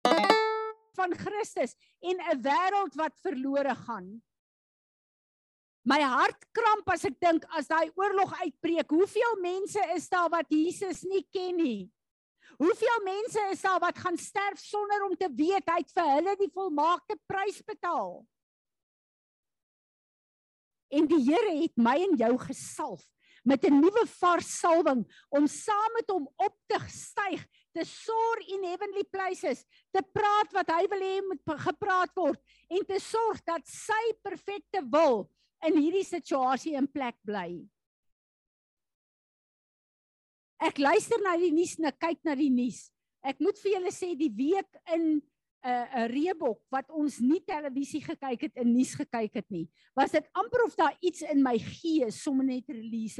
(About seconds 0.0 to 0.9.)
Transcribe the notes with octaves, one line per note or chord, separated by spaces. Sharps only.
B3
E4
G#3
G4
A4